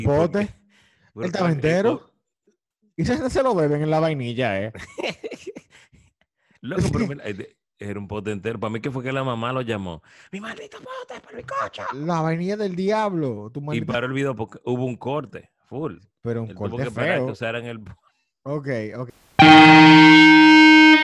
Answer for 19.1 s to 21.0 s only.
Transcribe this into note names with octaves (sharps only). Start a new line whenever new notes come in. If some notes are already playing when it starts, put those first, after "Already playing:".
D#4 G5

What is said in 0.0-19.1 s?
Él Pero estaba ¿y entero. Y se, se lo beben en la vainilla, ¿eh? Loco, pero eh, era un pote entero. Para mí que fue que la mamá lo llamó. Mi maldito pote por mi coche. La vainilla del diablo. Tu Y paró el video porque hubo un corte, full. Pero un corte feo. que usaran el... Ok, ok.